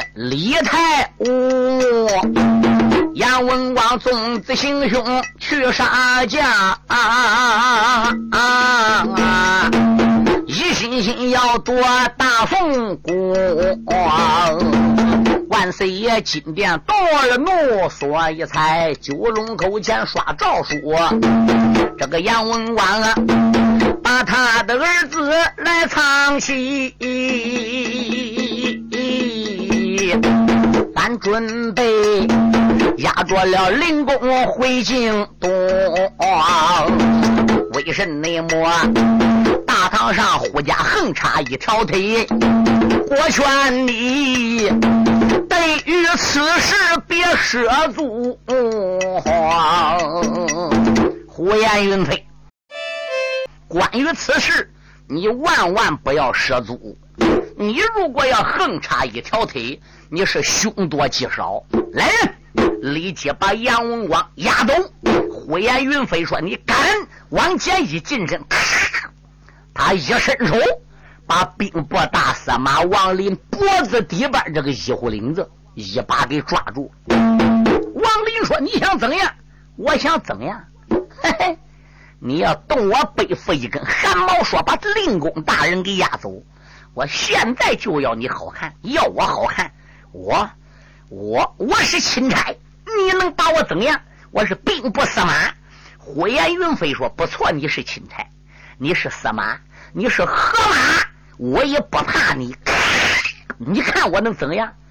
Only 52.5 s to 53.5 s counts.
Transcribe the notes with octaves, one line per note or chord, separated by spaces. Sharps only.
D5 E5
C5